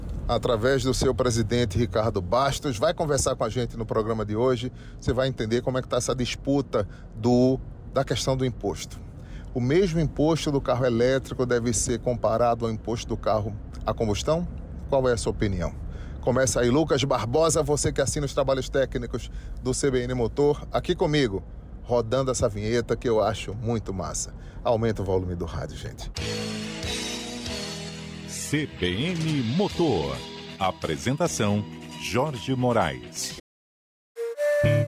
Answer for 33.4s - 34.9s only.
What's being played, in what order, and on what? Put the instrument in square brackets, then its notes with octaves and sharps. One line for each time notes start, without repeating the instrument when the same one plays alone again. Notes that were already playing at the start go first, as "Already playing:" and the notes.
[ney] A#4
D5
[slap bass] A2 D3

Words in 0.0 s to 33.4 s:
através do seu presidente Ricardo Bastos, vai conversar com a gente no programa de hoje. Você vai entender como é que está essa disputa do, da questão do imposto. O mesmo imposto do carro elétrico deve ser comparado ao imposto do carro a combustão? Qual é a sua opinião? Começa aí, Lucas Barbosa, você que assina os trabalhos técnicos do CBN Motor, aqui comigo, rodando essa vinheta que eu acho muito massa. Aumenta o volume do rádio, gente. CBN Motor. Apresentação Jorge Moraes.